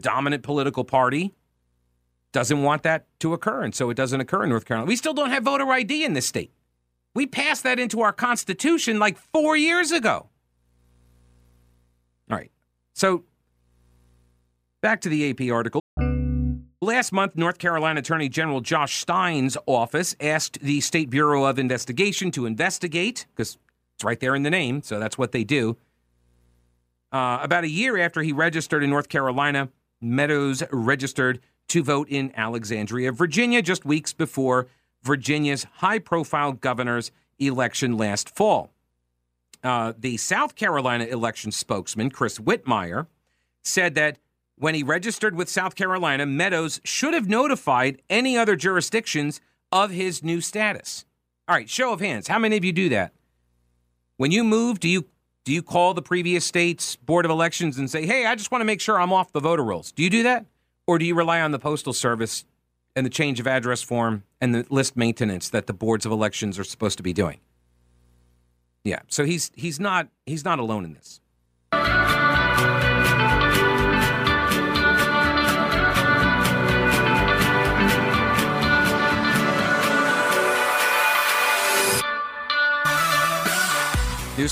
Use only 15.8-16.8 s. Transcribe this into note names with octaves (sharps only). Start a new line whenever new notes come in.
C#2 C#3 B3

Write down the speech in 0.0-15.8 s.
dominant political party doesn't want that to occur, and so it doesn't occur in North Carolina. We still don't have voter ID in this state. We passed that into our constitution like four years ago. All right. So Back to the AP article.